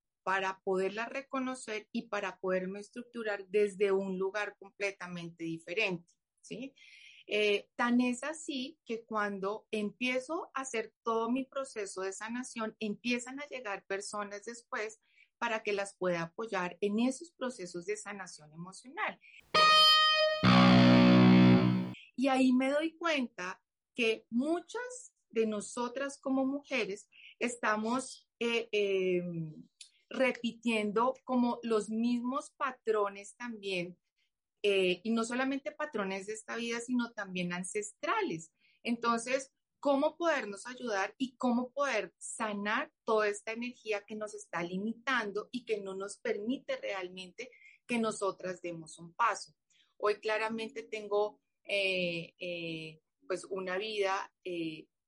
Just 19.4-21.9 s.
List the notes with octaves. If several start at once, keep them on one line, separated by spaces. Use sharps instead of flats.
D#5
B1